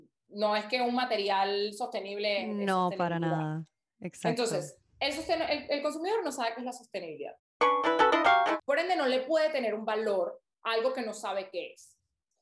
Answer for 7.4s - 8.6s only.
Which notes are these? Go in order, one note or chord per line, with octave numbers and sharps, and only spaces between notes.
C#4 D4 B4 C#6
E3 D4 E4 B4
C#4 F#4 A4 B4
D4 E4 F4 D#5
F#3 G4 F5 C#6
G#3 A3 C#4 E4